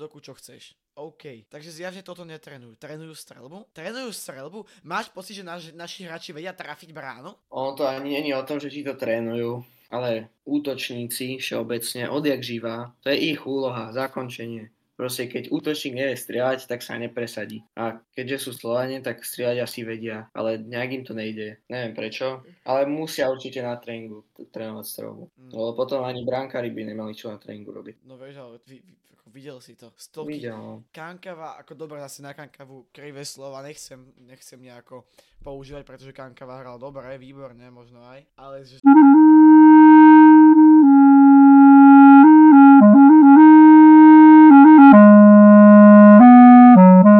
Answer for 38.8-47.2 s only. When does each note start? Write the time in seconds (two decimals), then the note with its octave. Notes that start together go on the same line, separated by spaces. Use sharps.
38.86 C#4
38.95 D#4
39.02 C#4
39.14 D#4
40.55 D#4
40.83 C#4
42.24 D#4
42.52 C#4
42.81 G#3
42.94 C#4
43.10 D#4
43.23 C#4
43.37 D#4
44.51 C#4
44.65 D#4
44.78 C#4
44.93 G#3
46.20 B3
46.76 F#3
47.04 G#3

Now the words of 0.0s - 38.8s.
útoku čo chceš OK, takže zjavne toto netrenujú. Trenujú strelbu? Trenujú strelbu? Máš pocit, že naš, naši hráči vedia trafiť bránu? Ono to ani je o tom, že či to trénujú, ale útočníci všeobecne odjak živá, to je ich úloha, zakončenie. Proste keď útočník nevie strieľať, tak sa nepresadí. A keďže sú Slovanie, tak strieľať asi vedia, ale nejak im to nejde. Neviem prečo, ale musia určite na tréningu trénovať strobu. Mm. Lebo potom ani brankári by nemali čo na tréningu robiť. No vieš, ale vy, vy, videl si to. Stovky. Videl. No. Kankava, ako dobre asi na Kankavu krivé slova nechcem, nechcem nejako používať, pretože Kankava hral dobre, výborne možno aj, ale že